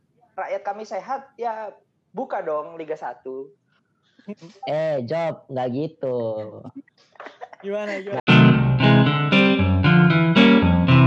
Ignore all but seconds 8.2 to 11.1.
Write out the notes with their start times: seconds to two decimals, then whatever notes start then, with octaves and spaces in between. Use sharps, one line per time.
8.28 C3 D#3 F#3 A3
8.54 C2
8.80 C3 E3 G#3
9.06 D3
9.32 G3 C4
9.59 F#2
9.84 D3 F3
10.10 E3
10.36 G3 A#3 C#4
10.62 F2
10.88 C3 E3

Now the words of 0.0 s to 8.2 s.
rakyat kami sehat ya buka dong Liga 1. Eh, Job, nggak gitu. Gimana Nggak gimana?